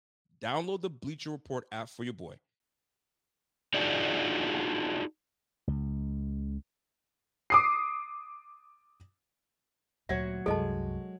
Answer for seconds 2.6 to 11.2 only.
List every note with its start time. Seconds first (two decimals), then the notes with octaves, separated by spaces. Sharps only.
3.74 D4 D#4 F4 F#4 G#4 D5
5.68 C#2
7.50 D6 D#6 C7
10.09 D2 A#2 F#3 F#4 C#5 E5
10.46 C2 F#2 G#3 A4 D#5 A5